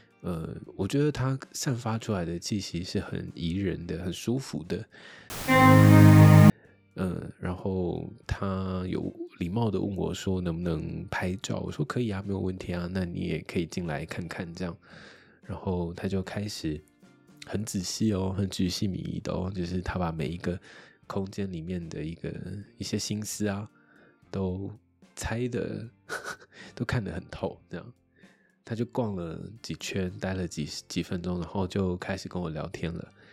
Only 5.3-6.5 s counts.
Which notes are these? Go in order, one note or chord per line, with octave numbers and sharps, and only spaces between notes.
G#2 D#3 G#3 C4
D#4